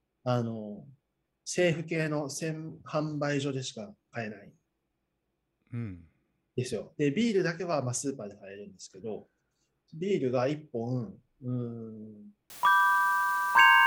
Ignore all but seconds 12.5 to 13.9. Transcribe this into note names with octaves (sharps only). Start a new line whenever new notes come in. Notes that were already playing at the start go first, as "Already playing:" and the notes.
B5 D6 G6
A#5 C6 G6 G#6 C#7 F7